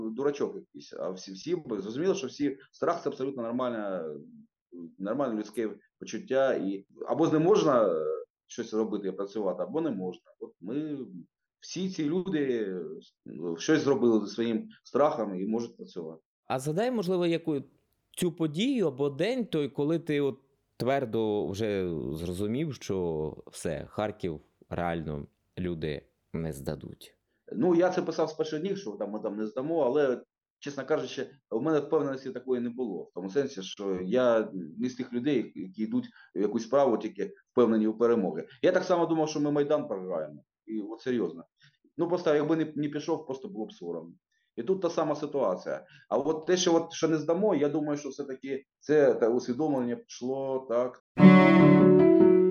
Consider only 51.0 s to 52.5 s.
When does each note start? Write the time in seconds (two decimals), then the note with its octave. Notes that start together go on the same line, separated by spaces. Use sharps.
51.19 D3 F#3
51.39 E4
51.60 D3
51.80 F#3
51.99 E4
52.20 F#3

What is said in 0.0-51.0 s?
дурачок якийсь. А всі всі зрозуміло, що всі страх це абсолютно нормальне, нормальне людське почуття, і або з ним можна щось робити працювати, або не можна. От ми всі ці люди ну, щось зробили зі своїм страхом і можуть працювати. А задай, можливо, яку цю подію або день, той, коли ти от твердо вже зрозумів, що все, Харків реально люди не здадуть. Ну, я це писав з перших днів, що там ми там не здамо, але чесно кажучи, у мене впевненості такої не було. В тому сенсі, що я не з тих людей, які йдуть в якусь справу, тільки впевнені у перемоги. Я так само думав, що ми Майдан програємо. І от серйозно. Ну, просто якби не, не пішов, просто було б соромно. І тут та сама ситуація. А от те, що от, що не здамо, я думаю, що все-таки це та усвідомлення пішло так.